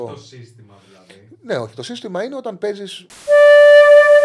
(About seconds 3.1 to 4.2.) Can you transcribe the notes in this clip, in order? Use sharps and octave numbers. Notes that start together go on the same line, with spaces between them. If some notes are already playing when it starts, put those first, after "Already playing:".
D5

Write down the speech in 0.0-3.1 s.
το σύστημα δηλαδή. Ναι, όχι. Το σύστημα είναι όταν παίζεις,